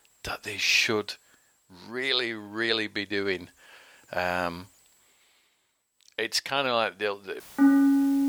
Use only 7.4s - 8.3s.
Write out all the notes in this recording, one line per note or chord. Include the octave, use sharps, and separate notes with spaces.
C#4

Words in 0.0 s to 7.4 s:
that they should really, really be doing. Um, it's kind of like they'll,